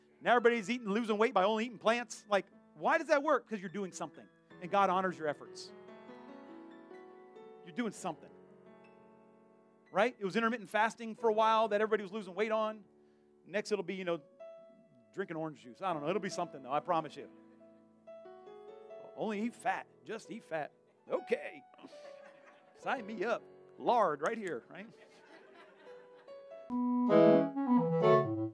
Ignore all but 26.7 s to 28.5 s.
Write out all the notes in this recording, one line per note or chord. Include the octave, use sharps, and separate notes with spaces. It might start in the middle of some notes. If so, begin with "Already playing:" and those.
Already playing: B3
E3 G#3 A3
A3
C#4
C#4
B3
E3
E3
D#3 F#3 A3
C#3
A2
A2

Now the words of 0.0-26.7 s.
Now everybody's eating, losing weight by only eating plants. Like, why does that work? Because you're doing something. And God honors your efforts. You're doing something. Right? It was intermittent fasting for a while that everybody was losing weight on. Next, it'll be, you know, drinking orange juice. I don't know. It'll be something, though. I promise you. Only eat fat. Just eat fat. Okay. Sign me up. Lard right here, right?